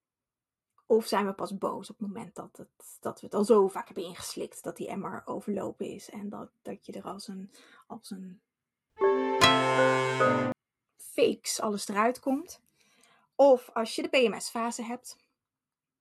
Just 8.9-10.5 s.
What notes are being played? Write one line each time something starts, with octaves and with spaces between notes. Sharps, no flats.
C4 G4 A4 D5
C3 F4 E5
C5
A2 B3 D4 A4 C5 D#5